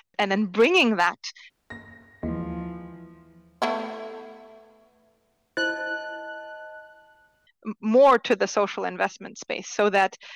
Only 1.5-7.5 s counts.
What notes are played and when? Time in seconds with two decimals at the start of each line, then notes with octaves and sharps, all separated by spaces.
1.70 A#6
2.23 D#2 E3 F3 G#3
3.62 A3 B3 E4
5.57 E4 C5 D#5 A5 F#6 A6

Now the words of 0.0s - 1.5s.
and then bringing that